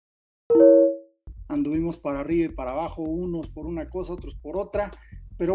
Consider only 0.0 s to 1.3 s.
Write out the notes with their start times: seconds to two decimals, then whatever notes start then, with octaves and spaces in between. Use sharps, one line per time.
0.50 A#4
0.55 E4
0.60 C#5